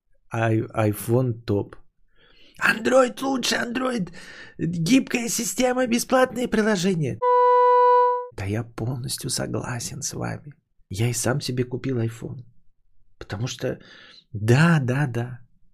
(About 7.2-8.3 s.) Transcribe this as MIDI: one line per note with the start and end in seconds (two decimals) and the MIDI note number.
7.23 8.27 71